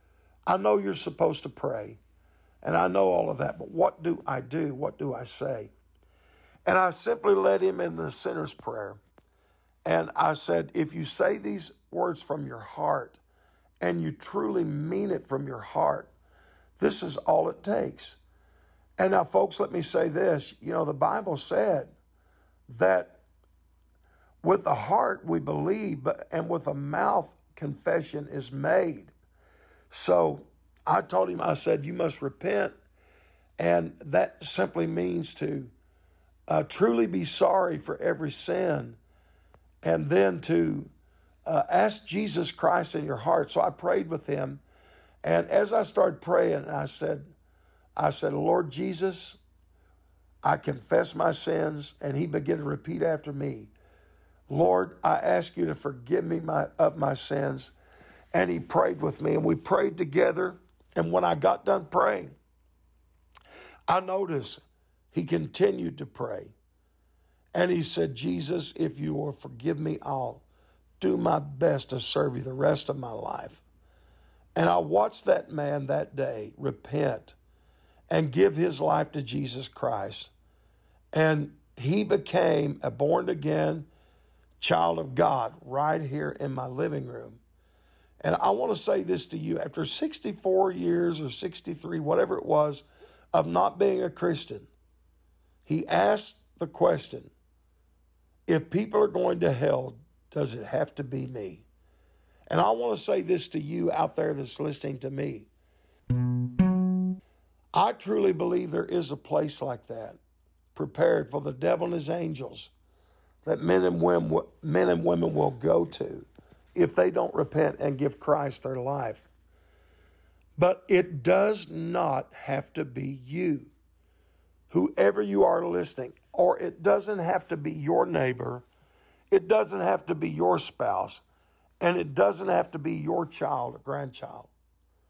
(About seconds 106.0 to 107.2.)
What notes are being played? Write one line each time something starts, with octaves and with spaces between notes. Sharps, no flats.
B2
F#3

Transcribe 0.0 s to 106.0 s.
I know you're supposed to pray, and I know all of that, but what do I do? What do I say? And I simply led him in the sinner's prayer. And I said, If you say these words from your heart and you truly mean it from your heart, this is all it takes. And now, folks, let me say this. You know, the Bible said that with the heart we believe, and with the mouth confession is made. So I told him, I said, you must repent. And that simply means to uh, truly be sorry for every sin and then to uh, ask Jesus Christ in your heart. So I prayed with him and as I started praying, I said, I said, Lord Jesus, I confess my sins. And he began to repeat after me, Lord, I ask you to forgive me my, of my sins. And he prayed with me, and we prayed together. And when I got done praying, I noticed he continued to pray. And he said, Jesus, if you will forgive me, I'll do my best to serve you the rest of my life. And I watched that man that day repent and give his life to Jesus Christ. And he became a born again child of God right here in my living room. And I want to say this to you after 64 years or 63, whatever it was, of not being a Christian, he asked the question if people are going to hell, does it have to be me? And I want to say this to you out there that's listening to me.